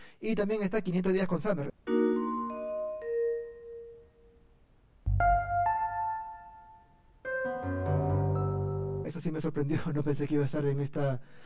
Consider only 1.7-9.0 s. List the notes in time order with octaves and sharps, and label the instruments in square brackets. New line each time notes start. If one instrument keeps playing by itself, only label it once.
[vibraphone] A#3 D4 D#4 F#4 A#4
C6
D#5
A#4
[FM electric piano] G1
F5
A5
[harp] C5
B3
F#2
G1
G2
E6